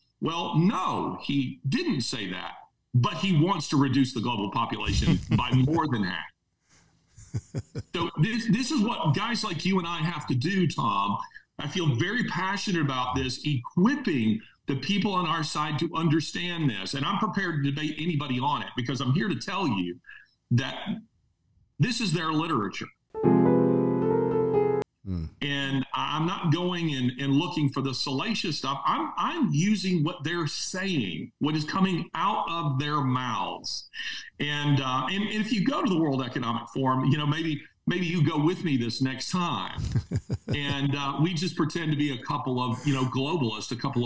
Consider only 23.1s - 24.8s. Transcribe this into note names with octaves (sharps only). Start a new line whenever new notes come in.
A4
C3 F3 G#3 C4 G#4
B4
A4
A#4
A4
G#4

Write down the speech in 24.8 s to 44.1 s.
Mm. And I'm not going and, and looking for the salacious stuff. I'm I'm using what they're saying, what is coming out of their mouths. And uh, and, and if you go to the World Economic Forum, you know maybe maybe you go with me this next time. and uh, we just pretend to be a couple of, you know, globalists, a couple